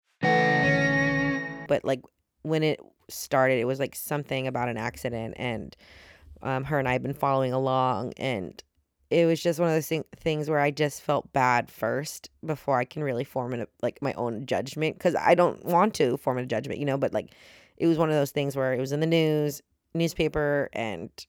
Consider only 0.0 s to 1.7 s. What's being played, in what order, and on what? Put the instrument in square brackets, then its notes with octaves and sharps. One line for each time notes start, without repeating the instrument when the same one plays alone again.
[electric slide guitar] C#3 F#5 [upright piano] E3 A3 [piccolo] A#6
[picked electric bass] A#1 D3 D#3 [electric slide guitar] C#4